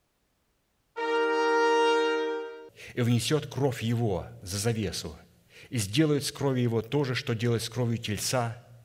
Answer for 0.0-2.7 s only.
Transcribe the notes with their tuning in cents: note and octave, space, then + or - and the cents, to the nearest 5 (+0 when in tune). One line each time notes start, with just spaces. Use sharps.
D#4 +20 G4 +0 A#4 +0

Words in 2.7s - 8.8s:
и внесет кровь его за завесу, и сделает с кровью его то же, что делает с кровью тельца,